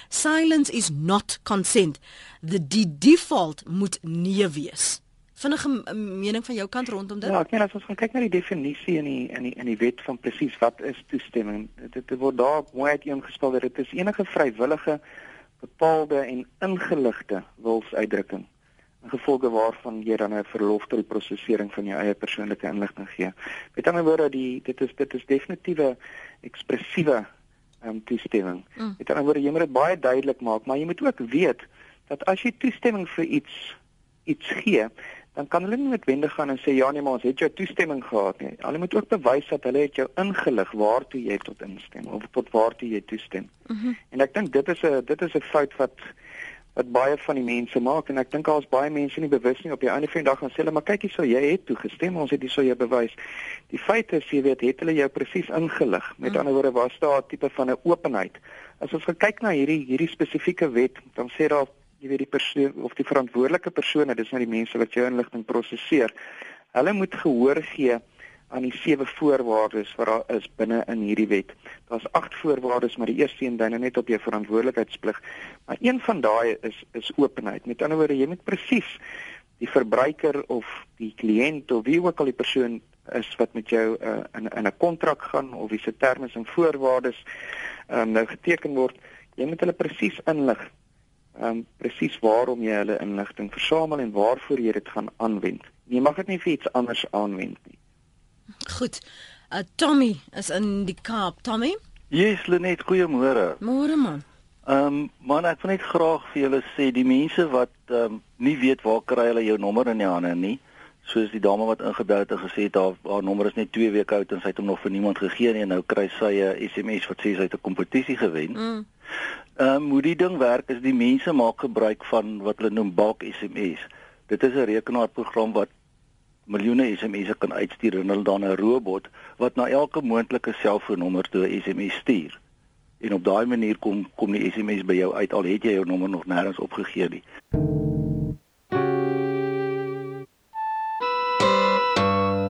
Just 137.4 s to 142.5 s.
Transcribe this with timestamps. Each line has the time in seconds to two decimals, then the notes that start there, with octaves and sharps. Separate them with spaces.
137.54 F1 D3 D#3 A3
138.72 C#3 F#4 G4
140.55 A5
141.01 B4 B5 E6
141.40 G3 C5
141.96 G2 C#6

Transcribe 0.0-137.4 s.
Silence is not consent. The die default moet nee wees. Vinnige mening van jou kant rondom dit? Ja, ek meen as ons gaan kyk na die definisie in die in die in die wet van presies wat is toestemming. Dit, dit word daar mooi uiteengespel dat dit is enige vrywillige bepaalde en ingeligte wilsuitdrukking in gevolge waarvan jy dan 'n verlof tot die prosesering van jou eie persoonlike inligting gee. Met ander woorde, die dit is dit is definitiewe ekspressiewe um, toestemming. Mm. Met ander woorde, jy moet dit baie duidelik maak, maar jy moet ook weet dat as jy toestemming vir iets iets gee, dan kan hulle nie noodwendig gaan en sê ja nee, maar ons het jou toestemming gehad nie. Hulle moet ook bewys dat hulle het jou ingelig waartoe jy tot instem of tot waartoe jy toestem. Mm -hmm. En ek dink dit is 'n dit is 'n fout wat wat baie van die mense maak en ek dink daar's baie mense nie bewus nie op die einde van die dag gaan sê hulle maar kyk hierso jy het toegestem ons het hierso jou bewys. Die feit is jy weet het hulle jou presies ingelig. Met Mm. ander woorde was daar 'n tipe van 'n openheid. As ons kyk na hierdie hierdie spesifieke wet, dan sê daar jy weet die persoon of die verantwoordelike persone, dis nou die mense wat jou inligting prosesseer. Hulle moet gehoor gee aan die sewe voorwaardes wat daar is binne in hierdie wet. Daar's agt voorwaardes, maar die eerste een dui nou net op jou verantwoordelikheidsplig. Maar een van daai is is openheid. Met ander woorde, jy moet presies die verbruiker of die kliënt of wie ook al die persoon is wat met jou uh, in in 'n kontrak gaan of wie se terme en voorwaardes um, nou geteken word, jy moet hulle presies inlig. Ehm um, presies waarom jy hulle inligting versamel en waarvoor jy dit gaan aanwend. Jy mag dit nie vir iets anders aanwend nie. Goed. Uh, Tommy is in die Kaap. Tommy? Yes, Lenet, goeiemôre. Môre man. Ehm um, man, ek wil net graag vir julle sê die mense wat ehm um, nie weet waar kry hulle jou nommer in die hande nie soos die dame wat ingebel het en gesê het haar haar nommer is net 2 weke oud en sy het hom nog vir niemand gegee nie en nou kry sy 'n SMS wat sê sy het 'n kompetisie gewen. Mm. Ehm um, hoe die ding werk is die mense maak gebruik van wat hulle noem bulk SMS. Dit is 'n rekenaarprogram wat miljoene SMS'e kan uitstuur en hulle dan 'n robot wat na elke moontlike selfoonnommer toe 'n SMS stuur. En op daai manier kom kom die SMS by jou uit al het jy jou nommer nog nêrens opgegee nie.